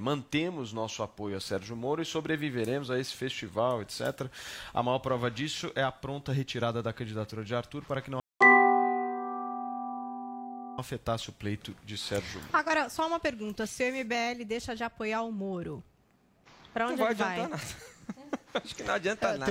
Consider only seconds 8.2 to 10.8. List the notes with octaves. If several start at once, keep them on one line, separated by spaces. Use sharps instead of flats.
B3 G4 C6 B6